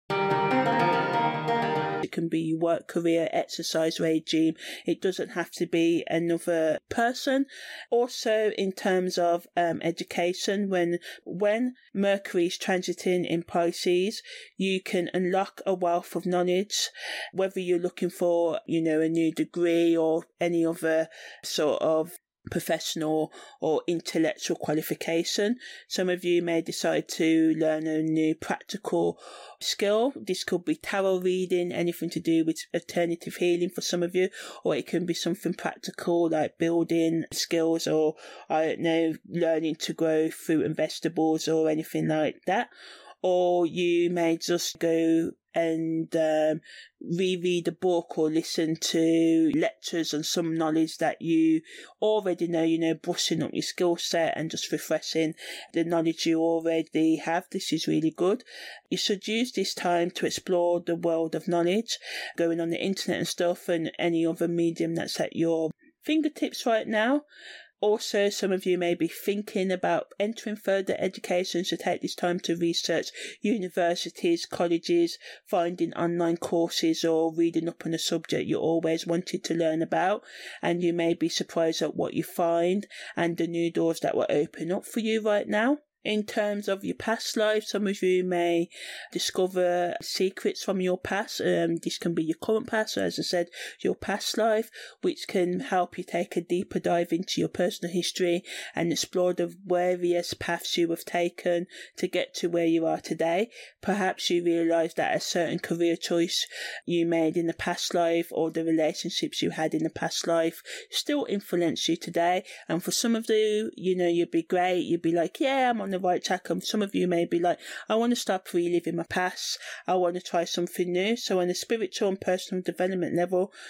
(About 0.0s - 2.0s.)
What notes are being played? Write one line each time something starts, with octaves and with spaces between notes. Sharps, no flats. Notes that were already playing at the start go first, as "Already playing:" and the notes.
D#3 G3
D#3 G3
D#3 C4
A#3
D#3
F3
D#3 G3
D#3 A#3
D#3
A#3
D#3
G3
D#3 G3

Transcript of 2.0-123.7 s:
It can be your work, career, exercise regime. It doesn't have to be another person. Also, in terms of um, education, when when Mercury is transiting in Pisces, you can unlock a wealth of knowledge, whether you're looking for, you know, a new degree or any other sort of professional or intellectual qualification. Some of you may decide to learn a new practical skill. This could be tarot reading, anything to do with alternative healing for some of you, or it can be something practical like building skills or I don't know, learning to grow fruit and vegetables or anything like that. Or you may just go and um, reread a book or listen to lectures on some knowledge that you already know, you know, brushing up your skill set and just refreshing the knowledge you already have. This is really good. You should use this time to explore the world of knowledge, going on the internet and stuff and any other medium that's at your fingertips right now. Also, some of you may be thinking about entering further education, so take this time to research universities, colleges, finding online courses, or reading up on a subject you always wanted to learn about. And you may be surprised at what you find and the new doors that will open up for you right now in terms of your past life. Some of you may discover secrets from your past. Um, this can be your current past, or as I said, your past life, which can help you take a deeper dive into your personal history and explore the various paths you have taken to get to where you are today. Perhaps you realize that a certain career choice you made in the past life or the relationships you had in the past life still influence you today. And for some of you, you know, you'd be great. You'd be like, yeah, I'm on the right track. And some of you may be like, I want to stop reliving my past. I want to try something new. So on a spiritual and personal development level,